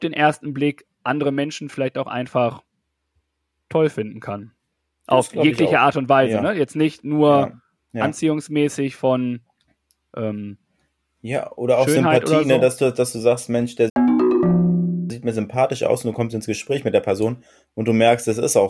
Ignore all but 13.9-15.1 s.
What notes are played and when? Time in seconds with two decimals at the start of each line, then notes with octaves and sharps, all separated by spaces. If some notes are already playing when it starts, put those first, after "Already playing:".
13.96 B3
14.08 D#4
14.19 F#4
14.31 F4
14.43 F3